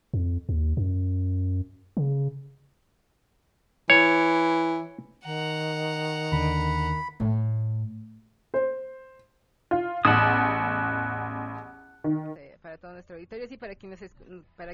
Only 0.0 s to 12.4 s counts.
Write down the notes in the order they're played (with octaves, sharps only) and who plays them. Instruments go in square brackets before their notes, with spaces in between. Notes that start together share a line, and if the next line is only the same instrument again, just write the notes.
[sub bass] F2
D#2
F#2
C#3
[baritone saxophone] E3 [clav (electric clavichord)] C#5
[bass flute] D#3 [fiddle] F#5 A#5
[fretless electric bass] D#2 D3 [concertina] B5
[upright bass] A2
[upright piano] C5
[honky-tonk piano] F4
[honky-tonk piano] A1 E2 [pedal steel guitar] F#5 A5 D#6
[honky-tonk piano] D#3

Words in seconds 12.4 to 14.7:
eh, para todo nuestro auditorio y para quienes para